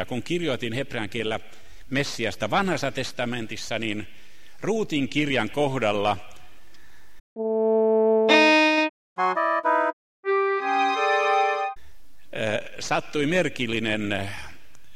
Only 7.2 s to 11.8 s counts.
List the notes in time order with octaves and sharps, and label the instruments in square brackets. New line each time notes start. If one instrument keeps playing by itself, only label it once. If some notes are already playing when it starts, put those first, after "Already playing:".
[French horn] A3
[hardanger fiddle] D#4
[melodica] F#3 F#4 G#5 C6
E4 D5 D#5
D#4 E4 B4
[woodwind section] G4
[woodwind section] C#4 G4 G#5 [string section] G5 C6 D#6
[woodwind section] G#4 A4 D5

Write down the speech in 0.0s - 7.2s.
kun kirjoitin hebrean kielellä Messiasta vanhassa testamentissa, niin Ruutin kirjan kohdalla